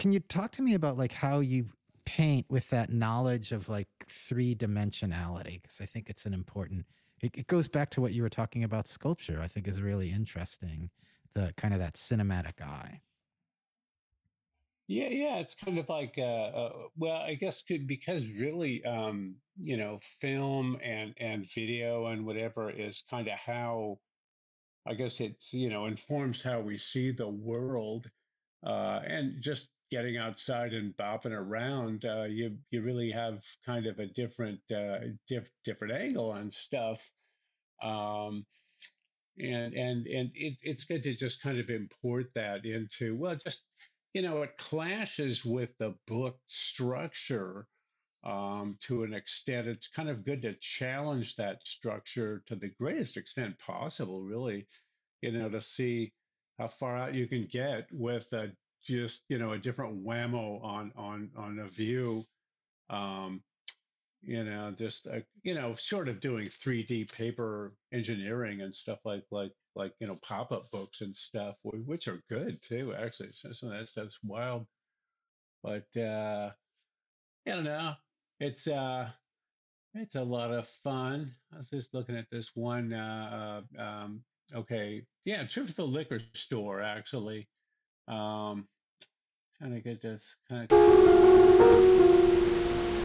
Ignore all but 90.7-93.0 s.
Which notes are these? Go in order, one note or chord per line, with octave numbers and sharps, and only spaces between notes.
F4 G#4
F#4
F4
F#4
F4
F#4
F#4 A#4
F#4
F4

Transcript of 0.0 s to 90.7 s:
can you talk to me about like how you paint with that knowledge of like three dimensionality? Because i think it's an important it, it goes back to what you were talking about sculpture i think is really interesting the kind of that cinematic eye. Yeah, yeah, it's kind of like, uh, uh, well, I guess could, because really, um, you know, film and and video and whatever is kind of how, I guess it's, you know, informs how we see the world, uh, and just getting outside and bopping around, uh, you you really have kind of a different uh, diff, different angle on stuff. Um, and and and it, it's good to just kind of import that into well just you know it clashes with the book structure um, to an extent it's kind of good to challenge that structure to the greatest extent possible really you know to see how far out you can get with a, just you know a different whammo on on on a view um, you know just uh, you know sort of doing 3d paper engineering and stuff like like like you know pop-up books and stuff which are good too actually. So some of that stuff's wild. But uh i don't know it's uh it's a lot of fun. I was just looking at this one uh uh, um okay. Yeah trip to the liquor store actually um trying to get this kind